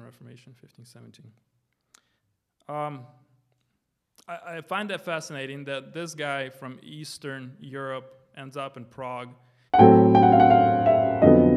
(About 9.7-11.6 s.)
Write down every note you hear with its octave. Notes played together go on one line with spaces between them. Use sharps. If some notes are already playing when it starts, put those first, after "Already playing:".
F#5
A2 F#3 A3 C4 G5
G5
F#5
F5
F#5
F5
E5
F2 D3 F#3 B3 D#5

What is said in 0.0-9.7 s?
Reformation, 1517. Um, I, I find that fascinating that this guy from Eastern Europe ends up in Prague